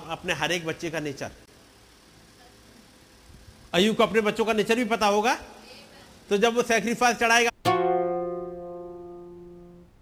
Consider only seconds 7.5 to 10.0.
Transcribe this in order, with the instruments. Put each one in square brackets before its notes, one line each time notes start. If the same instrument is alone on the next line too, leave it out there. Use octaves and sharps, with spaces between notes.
[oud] F3 F4 F#4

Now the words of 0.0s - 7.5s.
अपने हर एक बच्चे का नेचर। अयुब को अपने बच्चों का नेचर भी पता होगा। तो जब वो सेक्रीफाइस चढ़ाएगा